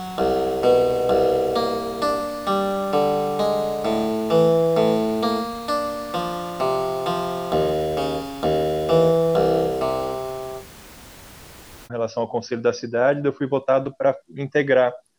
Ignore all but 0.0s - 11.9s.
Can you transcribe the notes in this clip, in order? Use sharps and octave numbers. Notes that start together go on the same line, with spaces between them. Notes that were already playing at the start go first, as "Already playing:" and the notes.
Already playing: F#3
C2
B2
C2
A#3
D4
G3
D3
G#3
A2
E3
A2
A#3
D4
F3
C3
F3
D#2
C#3
D#2
E3
C2
C3